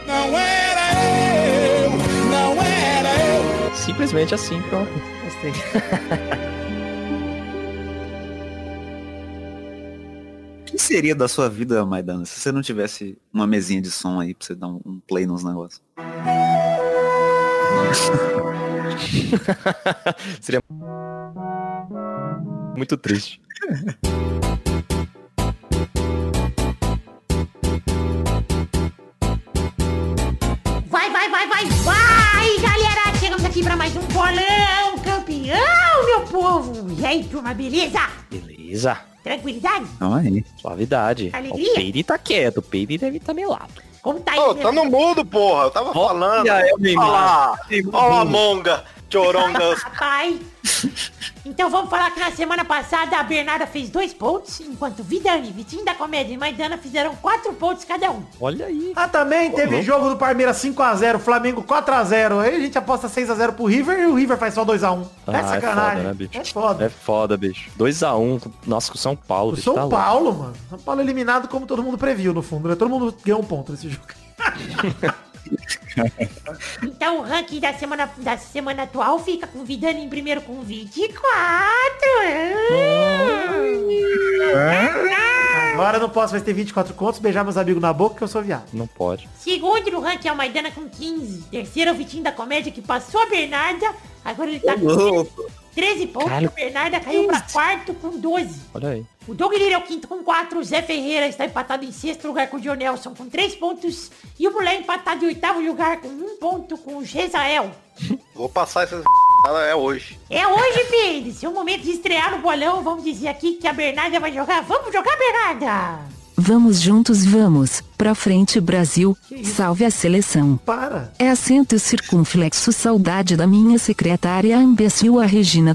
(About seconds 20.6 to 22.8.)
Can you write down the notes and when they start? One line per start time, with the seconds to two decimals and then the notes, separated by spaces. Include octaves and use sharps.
20.70 D#3
20.82 E3 F#4 B4 D#5
21.36 F#3 F#4 A#4 D#5 F#5
21.91 G#3 D#4 F#4 C#5 E5
22.17 C#3
22.24 D#3
22.32 E3
22.38 F#3
22.45 G#3 D#4